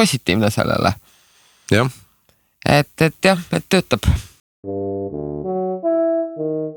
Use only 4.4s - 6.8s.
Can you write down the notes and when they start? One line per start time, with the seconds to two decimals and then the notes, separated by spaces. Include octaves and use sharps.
4.65 G2
5.11 D2
5.44 F#3
5.84 E4
6.37 D#3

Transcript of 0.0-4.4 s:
positiivne sellele. jah. et, et jah, et töötab.